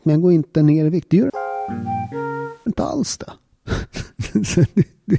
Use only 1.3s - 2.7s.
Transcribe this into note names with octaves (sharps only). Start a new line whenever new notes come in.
G#4 C5 F5 G5
G2 A#2 F3
G5
C#3 A#4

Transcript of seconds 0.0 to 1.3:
men jag går inte ner i vikt. Det gör